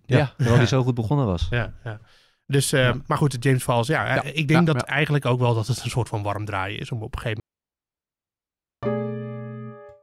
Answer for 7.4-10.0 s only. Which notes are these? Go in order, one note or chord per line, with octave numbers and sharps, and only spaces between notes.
B2 A3 G#4 D5